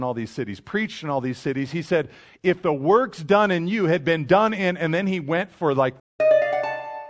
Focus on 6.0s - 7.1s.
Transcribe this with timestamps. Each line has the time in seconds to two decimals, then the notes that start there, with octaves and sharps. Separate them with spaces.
6.20 D#5
6.31 D5
6.42 F5
6.53 F#5
6.63 A5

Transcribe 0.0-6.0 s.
all these cities, preached in all these cities. He said, if the works done in you had been done in, and then he went for like